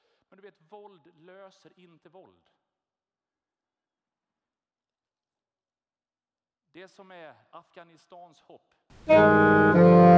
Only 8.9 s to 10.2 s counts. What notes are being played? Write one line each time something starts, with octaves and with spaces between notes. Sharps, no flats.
G2 D#3 G#3 D#4
G2 D3 F3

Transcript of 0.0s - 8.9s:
Men du vet, våld löser inte våld. Det som är Afghanistans hopp